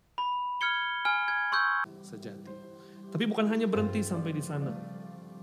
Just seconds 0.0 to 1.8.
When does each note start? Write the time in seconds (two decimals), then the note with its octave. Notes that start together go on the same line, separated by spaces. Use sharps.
0.18 B5
0.61 F6 G#6 C#7 G7
1.05 G#5 F6
1.28 G#6
1.52 C6 C#6 E6 G6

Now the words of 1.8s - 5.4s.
sejati. Tapi bukan hanya berhenti sampai di sana.